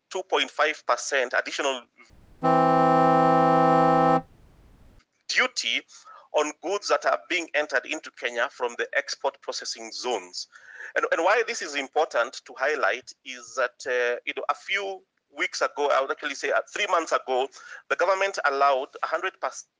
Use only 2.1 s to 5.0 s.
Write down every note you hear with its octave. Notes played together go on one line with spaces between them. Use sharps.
E3 C4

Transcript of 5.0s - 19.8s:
duty on goods that are being entered into Kenya from the export processing zones. And, and why this is important to highlight is that uh, you know a few weeks ago, I would actually say uh, three months ago, the government allowed 100%